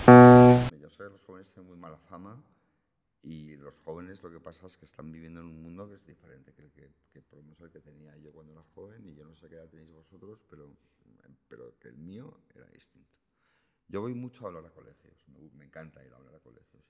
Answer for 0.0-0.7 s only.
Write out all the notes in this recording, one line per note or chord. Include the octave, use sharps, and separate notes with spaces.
B2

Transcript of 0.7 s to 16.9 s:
Yo sé que los jóvenes tienen muy mala fama y los jóvenes lo que pasa es que están viviendo en un mundo que es diferente que el que, que por lo menos el que tenía yo cuando era joven y yo no sé qué edad tenéis vosotros, pero, pero que el mío era distinto. Yo voy mucho a hablar a colegios, me, me encanta ir a hablar a colegios